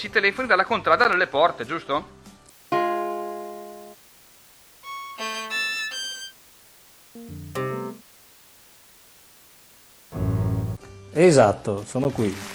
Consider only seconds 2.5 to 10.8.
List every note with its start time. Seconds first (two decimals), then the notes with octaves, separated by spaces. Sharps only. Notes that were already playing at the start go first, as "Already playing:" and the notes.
2.72 G#3 F4
4.84 C#6
5.18 A3 G6
5.50 E6 A6
5.92 G6
7.15 A#3
7.29 F2 D3
7.55 C3 G3 C4 D#4
7.70 G3 A3 B3
10.12 A1 F#2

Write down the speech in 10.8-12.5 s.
Esatto, sono qui.